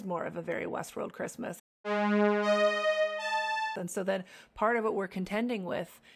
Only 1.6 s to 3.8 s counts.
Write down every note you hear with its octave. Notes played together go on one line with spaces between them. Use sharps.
G#3
D#5
A5